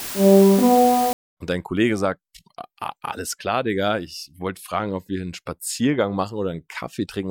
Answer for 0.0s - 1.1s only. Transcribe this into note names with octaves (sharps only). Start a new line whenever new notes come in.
G3
B3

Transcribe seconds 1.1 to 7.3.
Und dein Kollege sagt, alles klar, Digga, ich wollte fragen, ob wir einen Spaziergang machen oder einen Kaffee trinken